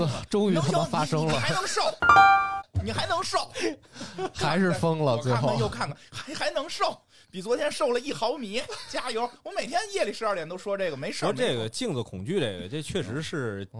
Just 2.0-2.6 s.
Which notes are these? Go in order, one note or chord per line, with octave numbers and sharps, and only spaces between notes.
F6
D6
G5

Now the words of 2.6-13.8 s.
你还能瘦？还是疯了？最后又看看，还还能瘦？比昨天瘦了一毫米，加油！我每天夜里十二点都说这个没事。说这个镜子恐惧，这个这确实是